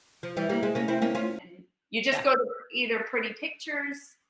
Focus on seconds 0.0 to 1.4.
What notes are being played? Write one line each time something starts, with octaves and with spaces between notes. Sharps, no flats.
F3
E3 G3
G3 A#3
G#3 C4
A#3 C#4
C4 E4
A#3 C#4
C#4 F4